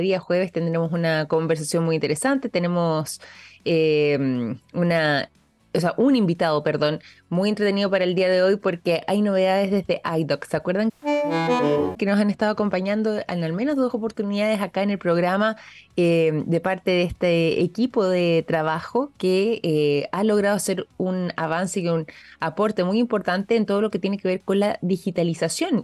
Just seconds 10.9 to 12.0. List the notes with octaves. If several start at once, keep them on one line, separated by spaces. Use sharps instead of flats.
D4
E3
B3
D3
F#2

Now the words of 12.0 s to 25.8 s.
que nos han estado acompañando en al menos dos oportunidades acá en el programa eh, de parte de este equipo de trabajo que eh, ha logrado hacer un avance y un aporte muy importante en todo lo que tiene que ver con la digitalización